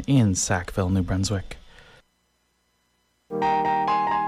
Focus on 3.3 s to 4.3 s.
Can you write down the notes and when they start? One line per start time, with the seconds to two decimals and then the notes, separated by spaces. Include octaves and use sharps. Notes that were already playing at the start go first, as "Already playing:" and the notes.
Already playing: D#3 G3 A#3
3.42 G5 A#5
3.65 G5 A#5
3.88 G#5 C6
4.07 A#5
4.11 G#5 C6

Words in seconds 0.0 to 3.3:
in Sackville, New Brunswick.